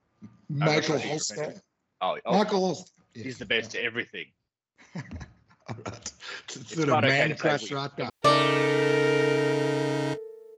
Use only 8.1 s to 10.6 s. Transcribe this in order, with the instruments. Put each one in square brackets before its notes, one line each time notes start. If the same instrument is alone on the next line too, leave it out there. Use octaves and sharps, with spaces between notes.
[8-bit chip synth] C#3 D#4 [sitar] A3 [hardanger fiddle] A#4 [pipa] D5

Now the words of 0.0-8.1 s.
Michael I don't know what you're Holste. Oh, oh Michael Holste. he's the best at everything. All right. It's, It's sort of okay man crush we- right now.